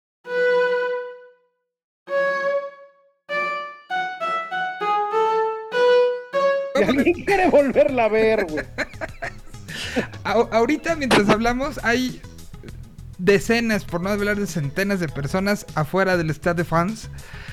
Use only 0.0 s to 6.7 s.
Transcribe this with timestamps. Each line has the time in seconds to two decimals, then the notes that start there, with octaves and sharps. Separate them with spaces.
0.27 B4
2.09 C#5
3.30 D5
3.90 F#5
4.21 E5
4.51 F#5
4.81 G#4
5.12 A4
5.72 B4
6.33 C#5